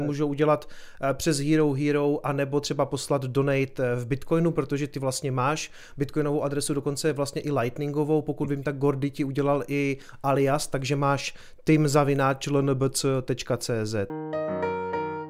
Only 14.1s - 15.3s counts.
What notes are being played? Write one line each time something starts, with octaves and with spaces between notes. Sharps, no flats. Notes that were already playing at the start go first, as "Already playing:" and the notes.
Already playing: D#3
D#5
F#2
A#4
D#3 A#4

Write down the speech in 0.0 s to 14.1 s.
můžou udělat uh, přes Hero Hero a nebo třeba poslat donate eh, v Bitcoinu, protože ty vlastně máš Bitcoinovou adresu, dokonce vlastně i Lightningovou, pokud vím, tak Gordy ti udělal i alias, takže máš timzavináč.lnbc.cz,